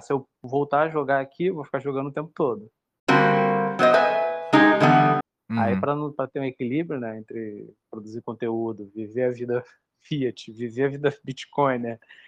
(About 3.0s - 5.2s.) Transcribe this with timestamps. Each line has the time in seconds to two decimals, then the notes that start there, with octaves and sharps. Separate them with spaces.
3.08 D3 G3 A#3 C4 F#4
3.79 F#3 B3 C5 D#5
3.94 B4 E5 G#5
4.53 G#3 D#4 G4 G#4
4.80 D3 E3 G3 B3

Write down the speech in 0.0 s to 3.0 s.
Se eu voltar a jogar aqui, eu vou ficar jogando o tempo todo.